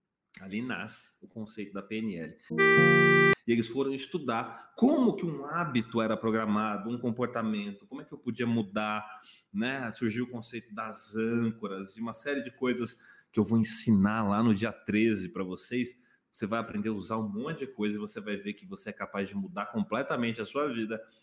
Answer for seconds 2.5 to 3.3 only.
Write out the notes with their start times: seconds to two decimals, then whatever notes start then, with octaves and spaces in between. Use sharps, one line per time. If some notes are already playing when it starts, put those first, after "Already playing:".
Already playing: E3 A#3 E4 A#4
2.59 G4
2.77 D3 F3 A#3 F4